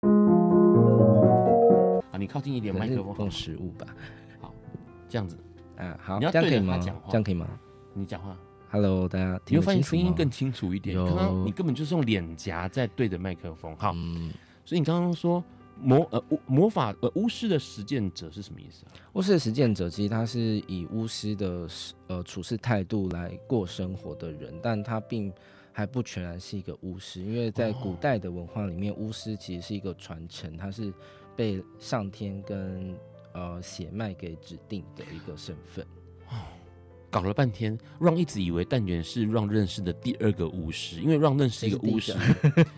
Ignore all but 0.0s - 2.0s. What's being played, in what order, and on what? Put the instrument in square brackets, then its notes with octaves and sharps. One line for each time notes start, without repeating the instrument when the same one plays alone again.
[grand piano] G#3 [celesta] F4
[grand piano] F3
[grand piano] G#3 [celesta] F4
[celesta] F4
[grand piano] A#2 [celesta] G#4
[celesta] C5
[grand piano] G#2 [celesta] C#5
[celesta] D#5
[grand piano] F#3
[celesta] F#5
[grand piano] A#3 [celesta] F5
[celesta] A#4
[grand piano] F#3
[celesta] C5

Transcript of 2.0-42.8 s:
啊，你靠近一点麦克风。放食物吧。好，这样子啊，好，你要对着他讲话，这样可以吗？你讲话。Hello，大家，你会发现声音更清楚一点。刚刚你根本就是用脸颊在对着麦克风。好，嗯、所以你刚刚说。魔呃巫魔法呃巫师的实践者是什么意思啊？巫师的实践者其实他是以巫师的呃处事态度来过生活的人，但他并还不全然是一个巫师，因为在古代的文化里面，哦、巫师其实是一个传承，他是被上天跟呃血脉给指定的一个身份。搞了半天，Ron 一直以为蛋卷是 Ron 认识的第二个巫师，因为 Ron 认识一个巫师，